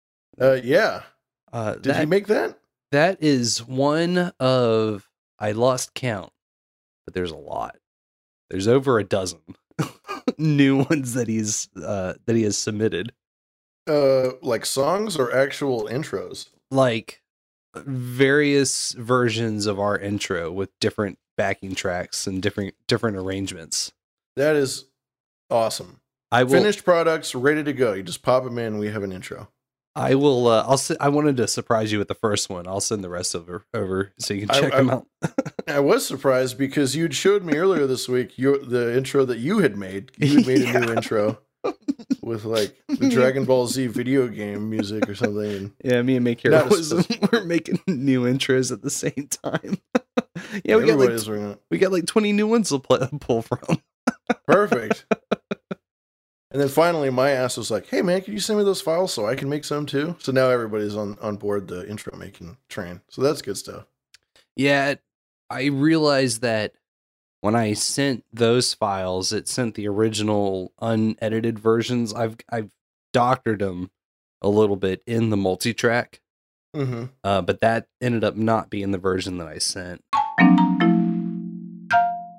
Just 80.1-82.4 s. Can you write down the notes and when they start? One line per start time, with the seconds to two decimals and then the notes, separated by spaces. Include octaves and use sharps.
80.13 G#5 A5 C#6
80.38 F3 F#3 A#3 C4 D4
80.58 A#5
80.80 F3 A3 E4
81.91 F5 A#5 F6 G6